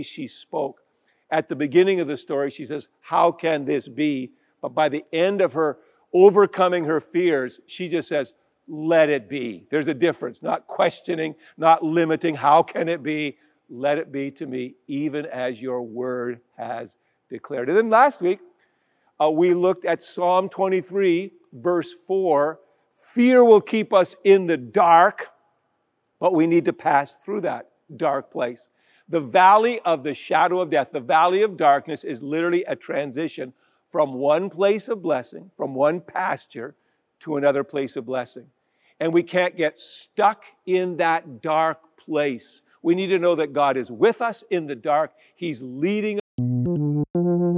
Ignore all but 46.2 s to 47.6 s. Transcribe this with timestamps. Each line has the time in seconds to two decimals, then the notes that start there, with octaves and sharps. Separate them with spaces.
46.38 B2
46.66 F3
46.76 D3
47.15 F3